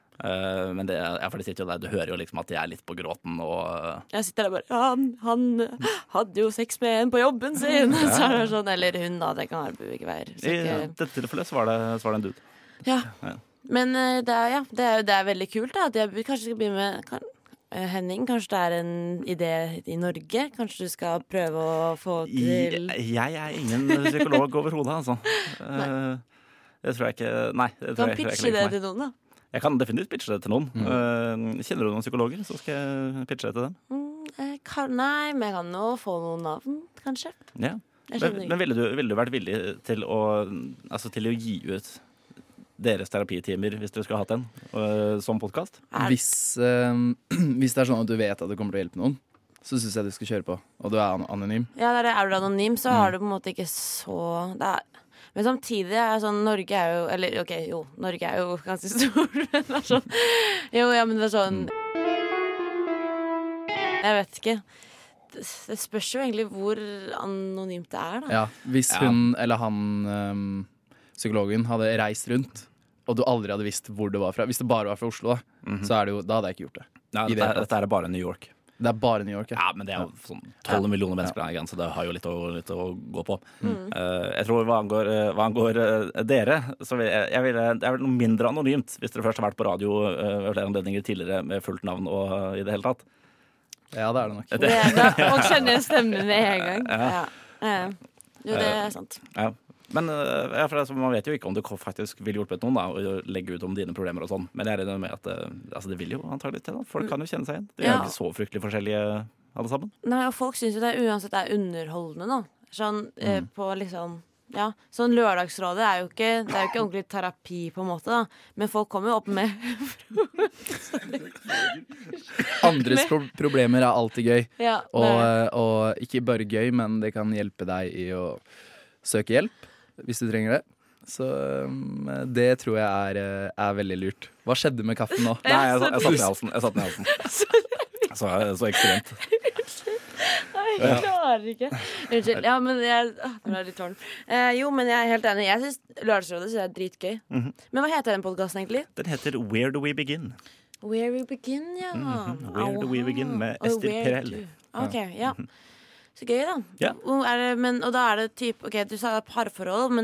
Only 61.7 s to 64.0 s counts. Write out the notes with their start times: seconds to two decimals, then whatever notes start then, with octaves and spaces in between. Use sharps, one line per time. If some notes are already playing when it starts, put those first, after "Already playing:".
Already playing: A4
61.95 E4
62.04 F4 G#4
62.32 F#4
62.59 F4
62.87 E4
63.69 G#4
63.77 G4
63.84 F#4